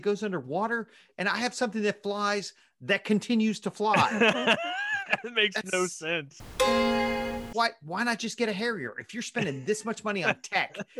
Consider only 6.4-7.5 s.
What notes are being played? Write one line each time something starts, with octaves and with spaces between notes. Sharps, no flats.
A#3 G#4 C5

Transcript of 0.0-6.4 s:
goes underwater, and I have something that flies that continues to fly. it makes no sense.